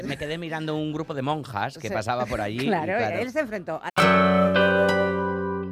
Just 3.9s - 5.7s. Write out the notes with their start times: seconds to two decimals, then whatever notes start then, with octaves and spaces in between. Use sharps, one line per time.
3.98 F#2 F#3 A4 D5 E5 G5 E6
4.56 G4 B4 C5
4.89 B5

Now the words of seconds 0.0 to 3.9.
me quedé mirando un grupo de monjas que Sí. pasaba por allí. y Claro, él se enfrentó a